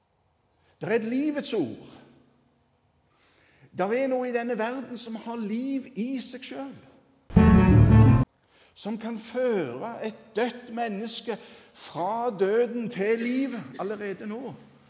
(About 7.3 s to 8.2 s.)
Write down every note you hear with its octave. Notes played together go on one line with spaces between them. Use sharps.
A#1 E2 F#3 A3
F#3
D2 A2 D4
C#2 A2 A3
F#1 B2 C4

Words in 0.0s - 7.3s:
Det er et livets ord. Det er noe i denne verden som har liv i seg sjøl.